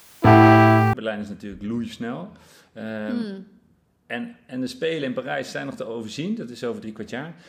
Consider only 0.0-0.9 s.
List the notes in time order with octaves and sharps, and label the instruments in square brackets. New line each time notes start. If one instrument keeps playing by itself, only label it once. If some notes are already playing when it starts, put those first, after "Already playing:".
[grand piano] A2 F#5 [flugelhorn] E4 [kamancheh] G4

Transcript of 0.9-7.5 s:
Berlijn is natuurlijk loeisnel. Ehm Hmm. En, en de Spelen in Parijs zijn nog te overzien. Dat is over drie kwart jaar.